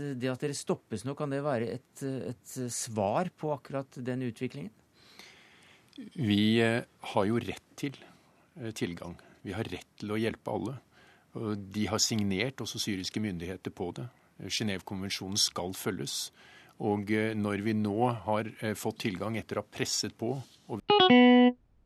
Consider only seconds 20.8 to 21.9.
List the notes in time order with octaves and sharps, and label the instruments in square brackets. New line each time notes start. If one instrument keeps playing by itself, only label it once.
[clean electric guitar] G#4
F#4
B3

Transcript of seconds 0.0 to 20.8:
det at dere stoppes nå, kan det være et, et svar på akkurat den utviklingen? Vi har jo rett til tilgang. Vi har rett til å hjelpe alle. De har signert, også syriske myndigheter, på det. Genévekonvensjonen skal følges. Og eh, når vi nå har eh, fått tilgang etter å ha presset på, og